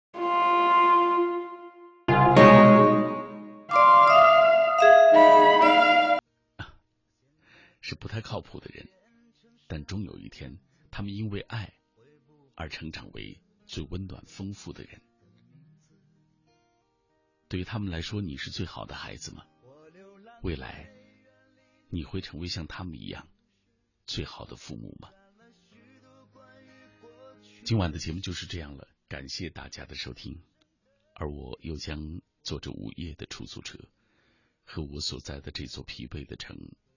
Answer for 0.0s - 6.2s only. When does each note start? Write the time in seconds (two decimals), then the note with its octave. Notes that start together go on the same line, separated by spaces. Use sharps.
0.19 F4
2.08 C2 F4 G#5
2.37 B2 G3 G#3 D#4 C#5
3.71 D5 F5 C6 D6
4.08 E5 D#6
4.78 G#4 E5 F5
5.12 D#4 B5
5.62 D5 F5